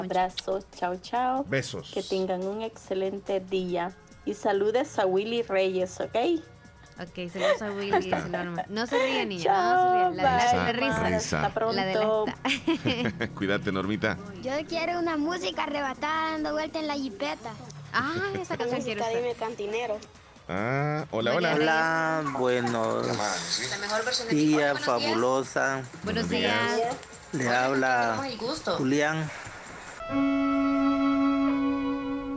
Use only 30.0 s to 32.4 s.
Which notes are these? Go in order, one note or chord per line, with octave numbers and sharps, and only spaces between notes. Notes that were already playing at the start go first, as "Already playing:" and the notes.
Already playing: E5
C#4
B4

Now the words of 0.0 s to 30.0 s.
abrazos. Chao, chao. Besos. Que tengan un excelente día. Y saludes a Willy Reyes, ¿ok? Ok, saludos a Willy. No se ríe, niña, Chao, no se ríe. La, la- la risa. Risa. Hasta pronto. La de la- Cuídate, Normita. Yo quiero una música arrebatada dando vuelta en la jipeta. Ah, esa canción quiero música dime cantinero. Ah, hola, hola. Hola, buenos La mejor versión días, fabulosa. Buenos días. Le habla. Julián,